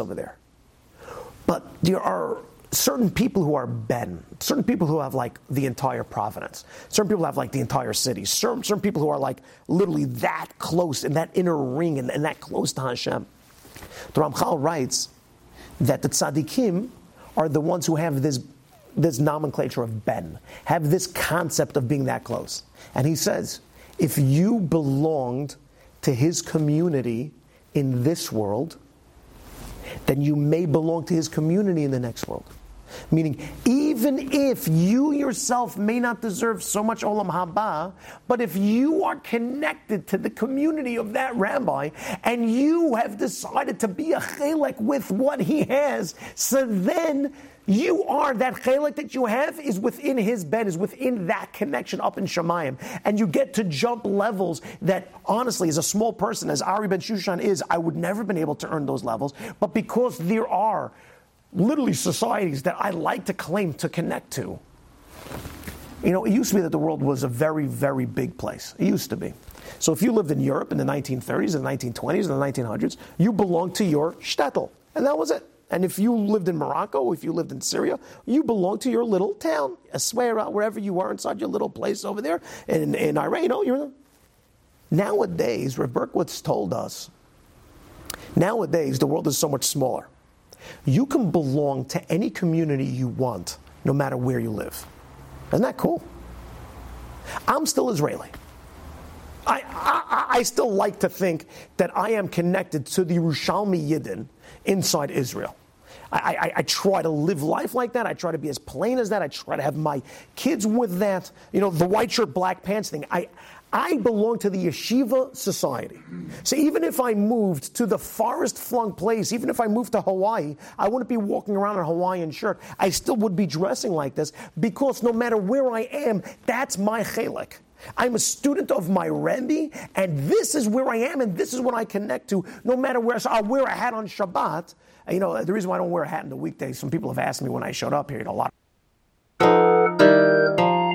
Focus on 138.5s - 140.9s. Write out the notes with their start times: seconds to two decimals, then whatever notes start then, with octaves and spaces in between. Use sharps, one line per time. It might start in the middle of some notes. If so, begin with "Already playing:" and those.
139.40 F3 D#4 A4 B4 F#5
139.99 D#3 G3 E4 A#4 G6
140.58 F3 F5 A#5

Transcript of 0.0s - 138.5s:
over there. But there are certain people who are Ben, certain people who have like the entire providence, certain people have like the entire city, certain, certain people who are like literally that close in that inner ring and, and that close to Hashem. The Ramchal writes that the tzaddikim are the ones who have this, this nomenclature of Ben, have this concept of being that close. And he says, if you belonged to his community in this world, then you may belong to his community in the next world. Meaning, even if you yourself may not deserve so much olam haba, but if you are connected to the community of that rabbi and you have decided to be a chelek with what he has, so then you are that chelek that you have is within his bed, is within that connection up in Shemayim. And you get to jump levels that honestly, as a small person, as Ari Ben Shushan is, I would never have been able to earn those levels. But because there are literally societies that I like to claim to connect to. You know, it used to be that the world was a very, very big place. It used to be. So if you lived in Europe in the 1930s, and the 1920s, and the 1900s, you belonged to your shtetl, and that was it. And if you lived in Morocco, if you lived in Syria, you belonged to your little town, Aswera, wherever you are inside your little place over there in, in Iran. You know, you're nowadays, Rav Berkowitz told us, nowadays the world is so much smaller. You can belong to any community you want, no matter where you live. Isn't that cool? I'm still Israeli. I, I, I, still like to think that I am connected to the Yerushalmi Yidden inside Israel. I, I, I, try to live life like that. I try to be as plain as that. I try to have my kids with that. You know, the white shirt, black pants thing. I, I belong to the yeshiva society. So even if I moved to the forest flung place, even if I moved to Hawaii, I wouldn't be walking around in a Hawaiian shirt. I still would be dressing like this because no matter where I am, that's my chalik. I'm a student of my Rebbe, and this is where I am, and this is what I connect to, no matter where. So I'll wear a hat on Shabbat. You know, the reason why I don't wear a hat in the weekday, some people have asked me when I showed up here, you know, a lot